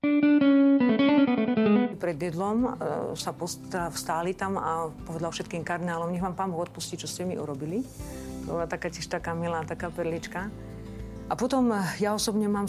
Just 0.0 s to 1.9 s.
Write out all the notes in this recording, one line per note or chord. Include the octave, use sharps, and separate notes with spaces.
D4
D4
C#4
B3
A3
C#4
D4
C#4
B3
A3
B3
A3
G#3
B3